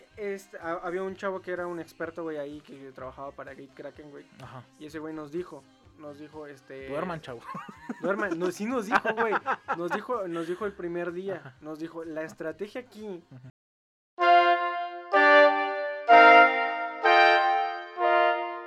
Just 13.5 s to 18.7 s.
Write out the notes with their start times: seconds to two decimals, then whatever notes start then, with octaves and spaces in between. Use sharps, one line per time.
14.19 F4 C5 F5
15.14 D4 G4 D5
16.09 C4 D#4 A#4 F5
17.03 F4 A4 D#5 G5
17.98 F4 A#4 D#5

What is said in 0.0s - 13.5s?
este, ha- había un chavo que era un experto, güey, ahí que trabajaba para Gate Kraken, güey. Ajá. Y ese güey nos dijo, nos dijo, este... Duerman, chavo. Duerman, no, sí nos dijo, güey. Nos dijo, nos dijo el primer día. Nos dijo, la estrategia aquí,